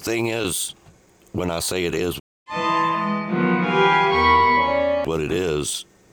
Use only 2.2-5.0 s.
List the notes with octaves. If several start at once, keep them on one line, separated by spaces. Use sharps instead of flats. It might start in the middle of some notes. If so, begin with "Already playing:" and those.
E3 D#5 A5 C6
G#3 D#5
D#3 F3 F#3 B3 F4 F#4
G4 B4 F5 G#5
E2 A#4 B5 C#6
C#4 D5